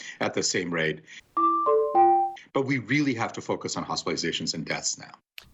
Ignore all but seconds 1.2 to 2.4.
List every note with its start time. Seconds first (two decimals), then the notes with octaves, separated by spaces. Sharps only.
1.37 E4 D6
1.66 A4 D5 C6
1.94 F4 G5